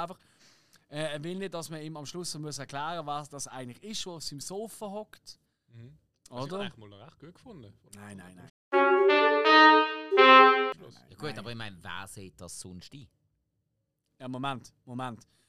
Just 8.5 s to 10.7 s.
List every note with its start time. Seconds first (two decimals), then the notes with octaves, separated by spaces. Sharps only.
8.73 C#4 F#4
8.97 G4
9.08 D4
9.21 A4
9.44 D#4 A4
10.11 G4
10.17 C4 G#4